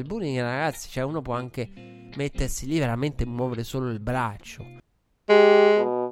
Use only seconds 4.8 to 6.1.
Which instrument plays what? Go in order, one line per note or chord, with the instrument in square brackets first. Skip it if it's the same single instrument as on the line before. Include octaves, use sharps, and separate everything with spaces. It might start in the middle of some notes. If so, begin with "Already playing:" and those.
[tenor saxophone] G#3 [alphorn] G4
[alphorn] B2